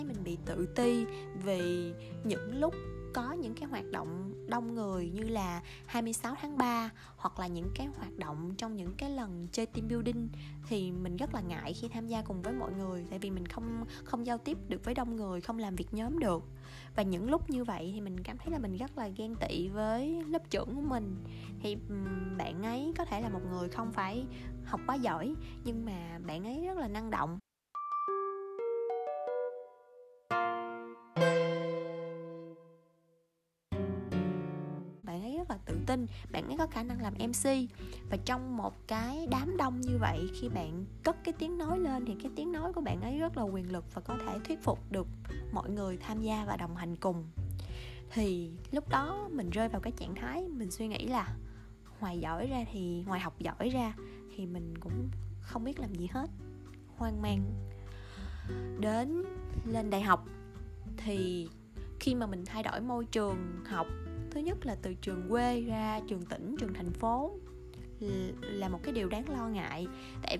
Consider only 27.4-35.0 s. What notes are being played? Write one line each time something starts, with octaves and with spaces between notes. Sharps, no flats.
D6
D6
G4
A#4
F#5
D5
B4
A#3 F4
E3 C5
F#2 B2 G3
D3 F3 F#3 F4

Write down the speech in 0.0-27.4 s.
mình bị tự ti vì những lúc có những cái hoạt động đông người như là 26 tháng 3 hoặc là những cái hoạt động trong những cái lần chơi team building thì mình rất là ngại khi tham gia cùng với mọi người, tại vì mình không không giao tiếp được với đông người, không làm việc nhóm được. Và những lúc như vậy thì mình cảm thấy là mình rất là ghen tị với lớp trưởng của mình. Thì bạn ấy có thể là một người không phải học quá giỏi, nhưng mà bạn ấy rất là năng động,